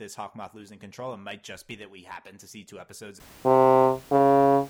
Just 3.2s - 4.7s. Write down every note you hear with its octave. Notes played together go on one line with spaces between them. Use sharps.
C3
C#3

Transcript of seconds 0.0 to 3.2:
this hawkmoth losing control it might just be that we happen to see two episodes